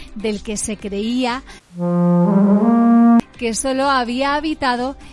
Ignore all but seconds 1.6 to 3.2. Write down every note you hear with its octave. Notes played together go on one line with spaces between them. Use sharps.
F3
G#3
G3
G#3
G3
G#3
A#3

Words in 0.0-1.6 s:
del que se creía